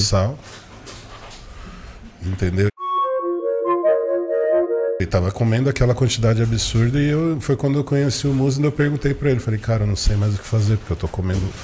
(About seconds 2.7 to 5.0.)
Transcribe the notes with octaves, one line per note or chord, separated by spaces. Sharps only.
F#4 C#6
C5
F4
A#4 C#5
F4 C6
A#4 C#5 D#5
F4 C#5
A#4 C#5 D#5
F4
A#4 C#5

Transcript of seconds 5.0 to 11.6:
E tava comendo aquela quantidade absurda e eu, foi quando eu conheci o Musa e eu perguntei para ele, falei, cara, eu não sei mais o que fazer, porque eu tô comendo